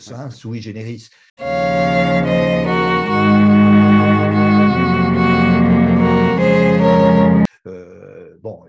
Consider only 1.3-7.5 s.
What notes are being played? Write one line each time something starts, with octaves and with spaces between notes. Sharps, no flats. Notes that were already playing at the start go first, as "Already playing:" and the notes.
D#2 C#3 F3 C#5 F5
C5 D#5
F#4 A#4
G#2 D#3 G#3 F#4
F#4
F#4
F2 C3 F#3 A#3
F#4
F#4 A#4
F2 C#3 F3 G#3 G#4 C5
A#4 C#5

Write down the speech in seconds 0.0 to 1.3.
sorte, sui generis.